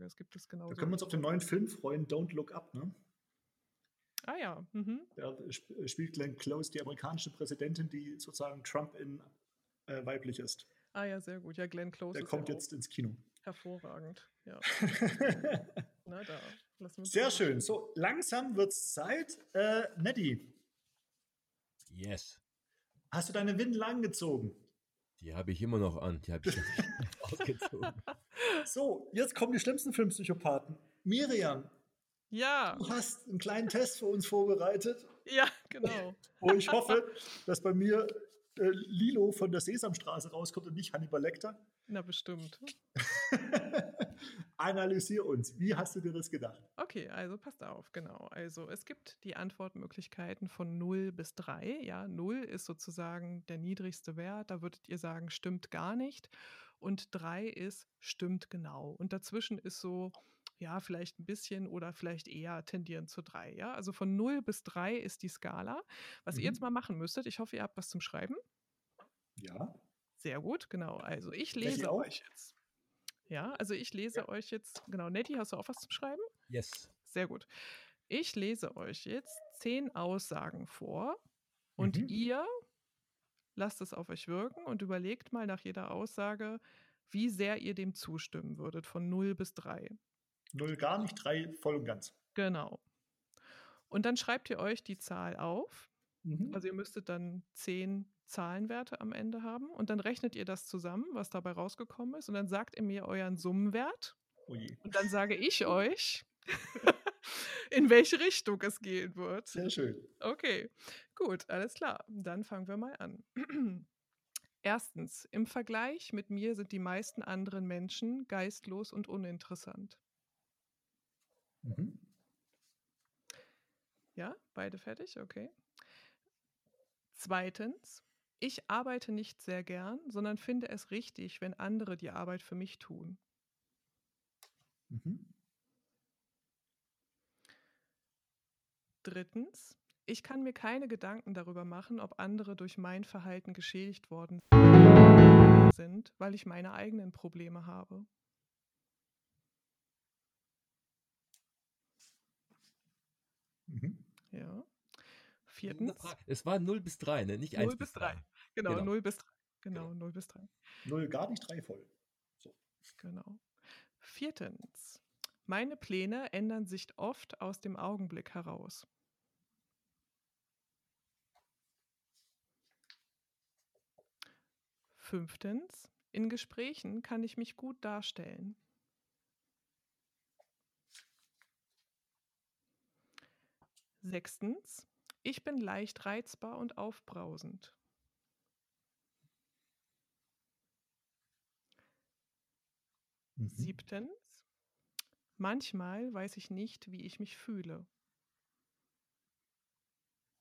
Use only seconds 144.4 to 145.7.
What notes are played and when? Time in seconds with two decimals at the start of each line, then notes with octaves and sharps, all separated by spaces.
144.52 A2 C#4
144.63 E3
144.73 E3 F#3
144.85 G#3
144.96 A2 A3
145.18 E3 F#3
145.39 A2